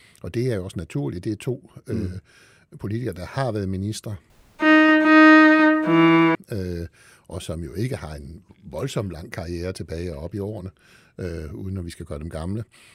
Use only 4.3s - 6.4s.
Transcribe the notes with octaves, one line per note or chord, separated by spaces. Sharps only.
D#4
D#4
E3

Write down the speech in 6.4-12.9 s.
øh, og som jo ikke har en voldsom lang karriere tilbage og op i årene, øh, uden at vi skal gøre dem gamle.